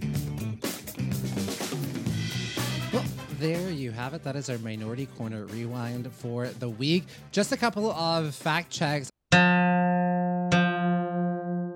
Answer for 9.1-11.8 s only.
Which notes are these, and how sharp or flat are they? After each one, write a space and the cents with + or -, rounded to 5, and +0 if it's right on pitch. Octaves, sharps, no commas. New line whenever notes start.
F3 +35
F3 +5